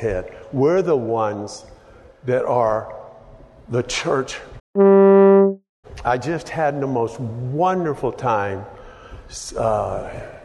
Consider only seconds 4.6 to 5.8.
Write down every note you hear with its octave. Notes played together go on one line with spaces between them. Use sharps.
G3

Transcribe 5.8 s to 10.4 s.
I just had the most wonderful time uh,